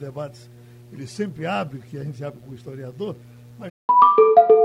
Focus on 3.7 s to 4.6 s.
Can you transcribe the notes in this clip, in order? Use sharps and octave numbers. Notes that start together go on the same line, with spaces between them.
B5
D6
A4
F5
A4